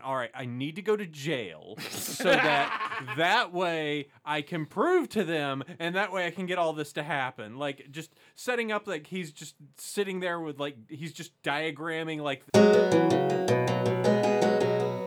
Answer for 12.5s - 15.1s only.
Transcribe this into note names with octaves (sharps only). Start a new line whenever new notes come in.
F#3 G#3 F#4
B3
E3
C#3
A#3
B2
F#3
B2
G#3 B3 G#4
B2 G#3 G#4
F#3 G#3 F#4
B2 F#3 F#4
B3